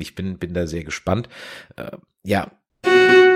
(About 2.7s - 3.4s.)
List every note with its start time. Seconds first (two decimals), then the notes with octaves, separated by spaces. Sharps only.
2.85 F#4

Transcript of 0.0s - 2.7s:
Ich bin, bin da sehr gespannt. Äh, ja,